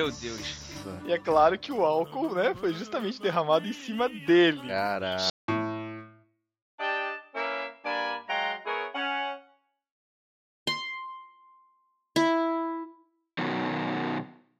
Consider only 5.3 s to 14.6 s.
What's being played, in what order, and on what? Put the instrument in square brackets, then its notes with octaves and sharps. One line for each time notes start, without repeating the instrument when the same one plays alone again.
[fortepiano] A2
[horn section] D4 G4 D5 D#5 G5 A5
A#3 C#4 E4 A#4 B4 E5
G2 A#3 D4 D5 G#5 B5
F#3 G#3 F5 G5 A#5 C6
B3 E4 G#4 A#4 C#5
C#4 F#5
[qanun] C6
E4
[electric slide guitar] B2 D#3 F#3